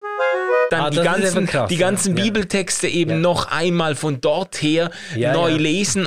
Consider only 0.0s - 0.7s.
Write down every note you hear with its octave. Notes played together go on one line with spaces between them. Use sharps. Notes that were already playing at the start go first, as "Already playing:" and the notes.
G#4
C5 F5 G#5
F#4
B4 D#5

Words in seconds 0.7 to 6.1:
dann ah, die ganzen, krass, die ganzen ja. Bibeltexte eben ja. noch einmal von dort her ja, neu lesen